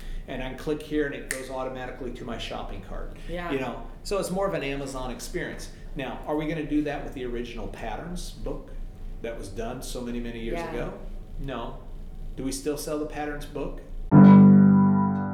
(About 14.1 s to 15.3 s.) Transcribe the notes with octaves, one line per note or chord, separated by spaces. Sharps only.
G2 D3 G3 B3